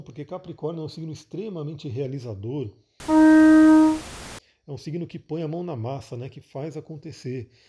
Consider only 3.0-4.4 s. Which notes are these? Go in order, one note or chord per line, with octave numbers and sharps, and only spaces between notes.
D#4